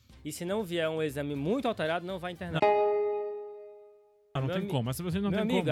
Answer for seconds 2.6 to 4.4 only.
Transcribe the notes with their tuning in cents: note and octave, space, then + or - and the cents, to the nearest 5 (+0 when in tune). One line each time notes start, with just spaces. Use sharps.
G#4 +0 D#5 +0